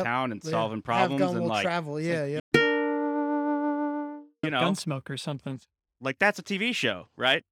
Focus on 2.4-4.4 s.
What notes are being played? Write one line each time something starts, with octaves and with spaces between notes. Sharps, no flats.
D4 A#4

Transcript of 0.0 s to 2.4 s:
town and Yeah. solving Have problems gun and will like travel. Yeah, like, yeah.